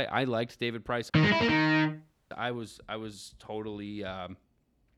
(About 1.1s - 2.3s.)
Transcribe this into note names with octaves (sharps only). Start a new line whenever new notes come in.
D#3
G#3
E4
A#3
D#3